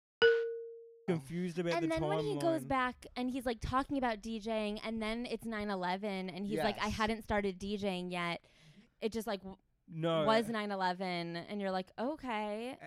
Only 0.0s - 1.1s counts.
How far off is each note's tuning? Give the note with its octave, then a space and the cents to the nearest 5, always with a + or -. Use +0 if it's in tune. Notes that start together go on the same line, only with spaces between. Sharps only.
A#4 -20